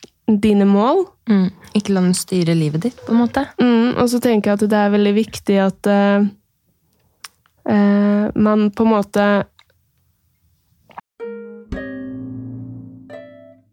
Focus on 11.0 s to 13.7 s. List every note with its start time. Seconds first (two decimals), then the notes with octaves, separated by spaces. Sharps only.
11.20 G#3 A#4
11.72 A#1 G#2 C4 G4 C#5 D#5
13.10 D5 E5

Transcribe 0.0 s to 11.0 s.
dine mål. Mm. Ikke la den styre livet ditt, på en måte. Mm, og så tenker jeg at det er veldig viktig at uh, uh, man på en måte